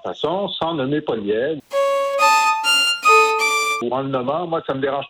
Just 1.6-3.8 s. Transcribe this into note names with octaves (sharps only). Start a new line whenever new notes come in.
C#5
A5 D#6
F6
A4 D#6
D6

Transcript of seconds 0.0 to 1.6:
façons, sans nommer Poliev